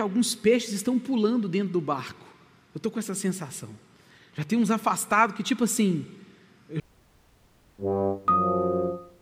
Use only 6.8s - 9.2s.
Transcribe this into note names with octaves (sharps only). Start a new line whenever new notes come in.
G2
F#2 F3 D#6